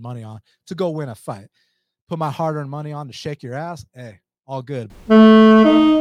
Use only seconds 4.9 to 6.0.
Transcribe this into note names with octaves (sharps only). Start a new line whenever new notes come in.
A3
D#4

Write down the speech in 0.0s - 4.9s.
money on to go win a fight. Put my hard earned money on to shake your ass. Hey, all good.